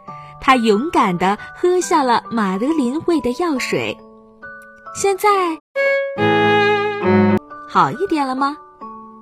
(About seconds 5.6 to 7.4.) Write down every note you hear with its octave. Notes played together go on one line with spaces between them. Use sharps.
C#5
A2 E3 G#4
G#2 F#3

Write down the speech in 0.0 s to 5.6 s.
他勇敢地喝下了马德琳喂的药水，现在